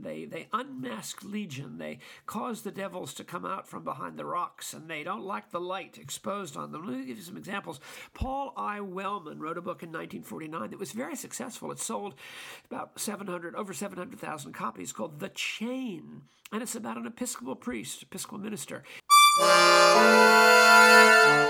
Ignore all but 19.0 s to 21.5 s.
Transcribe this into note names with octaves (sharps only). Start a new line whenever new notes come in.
D6
F3 G#3 D5
A3 A4 B4 F5
D3